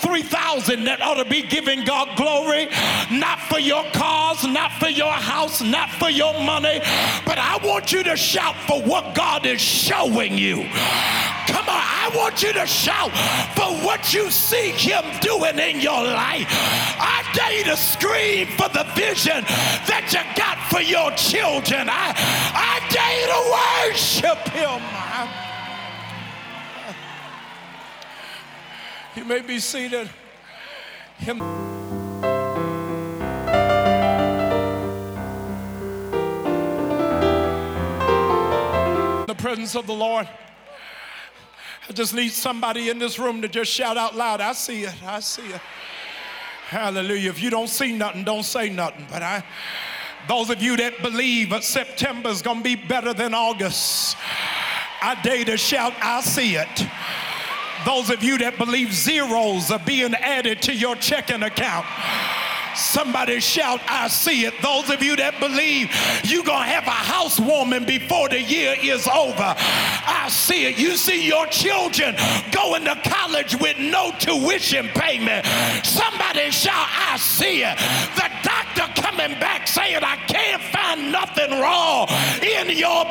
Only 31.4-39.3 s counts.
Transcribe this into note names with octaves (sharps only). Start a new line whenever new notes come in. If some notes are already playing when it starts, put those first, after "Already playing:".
Already playing: G2 E3 A4 C5
G3
G2
C3 C5 E5
E3
E3
C2
E5
G2 D5 F5
D5 F5
G3 D5 F5
E5 G5
D3 D5 F5
E5
G2 A#4 D5
G3
C2
G3
G3
E3 G4 A#4
E3 D4 F4
C3 D4
D4
E4
E2
E4 G4
E3
F2
C5
F2 G4 A#4
F4 A4
C3
A#4 D5
F2 C5 E5
F4
E4 G4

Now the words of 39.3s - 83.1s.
the presence of the Lord. I just need somebody in this room to just shout out loud, I see it, I see it. Hallelujah. If you don't see nothing, don't say nothing. But I, those of you that believe that September is going to be better than August, I dare to shout, I see it. Those of you that believe zeros are being added to your checking account, Somebody shout, I see it. Those of you that believe you're going to have a housewarming before the year is over, I see it. You see your children going to college with no tuition payment. Somebody shout, I see it. The doctor coming back saying, I can't find nothing wrong in your